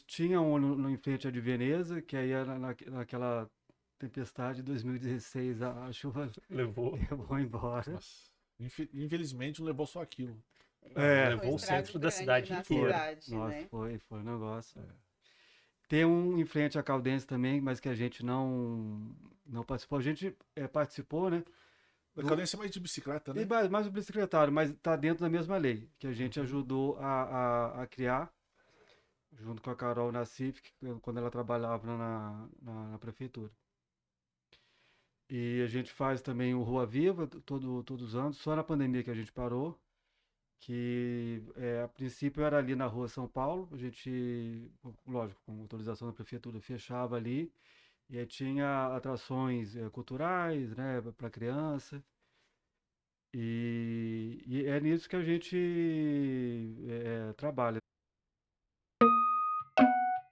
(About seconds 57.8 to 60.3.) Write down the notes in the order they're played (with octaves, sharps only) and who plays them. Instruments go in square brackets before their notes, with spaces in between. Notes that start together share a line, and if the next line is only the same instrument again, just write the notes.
[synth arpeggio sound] A#3 [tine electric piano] D#6
[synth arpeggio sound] B3 C4 D#5 [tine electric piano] F#5